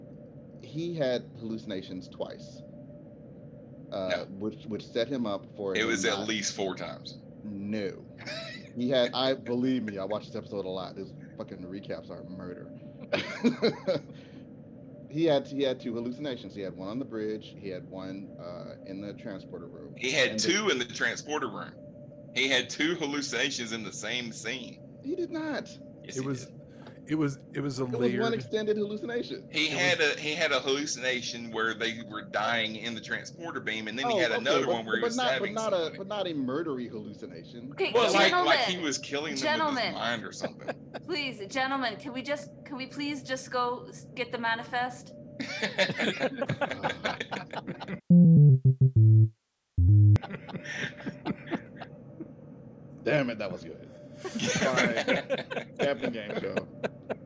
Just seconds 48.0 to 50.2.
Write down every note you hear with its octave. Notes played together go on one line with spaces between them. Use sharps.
F3
E3
D3
C3
C3
C3
A2
F2
G#2